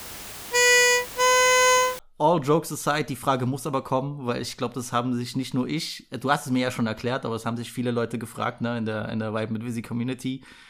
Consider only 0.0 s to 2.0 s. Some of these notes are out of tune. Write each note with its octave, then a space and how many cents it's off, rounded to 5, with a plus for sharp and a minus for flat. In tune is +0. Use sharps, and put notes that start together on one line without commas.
B4 -10
B4 +45